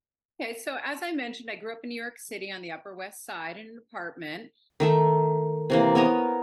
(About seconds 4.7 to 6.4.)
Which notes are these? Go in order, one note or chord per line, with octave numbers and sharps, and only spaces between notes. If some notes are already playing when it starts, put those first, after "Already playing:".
D#3 A3 E5
C3 E3 A#3
B3 A#4 C#5 D#5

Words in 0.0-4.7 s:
Okay, so as I mentioned, I grew up in New York City on the Upper West Side in an apartment.